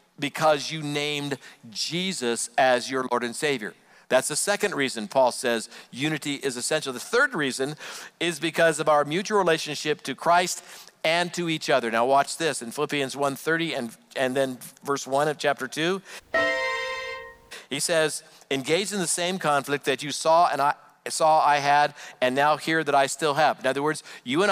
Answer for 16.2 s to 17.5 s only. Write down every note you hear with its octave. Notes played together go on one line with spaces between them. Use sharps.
A#4 C5 E5 C6 A#6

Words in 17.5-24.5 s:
he says, "Engage in the same conflict that you saw and I saw I had and now hear that I still have." In other words, you and